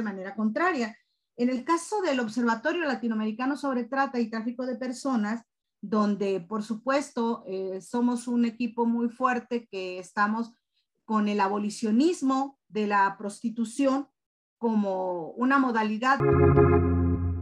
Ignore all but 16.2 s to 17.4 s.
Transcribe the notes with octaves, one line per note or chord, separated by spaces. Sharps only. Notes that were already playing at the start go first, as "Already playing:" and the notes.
Already playing: C#3 F4 G#4
F2
F2 F4 G#4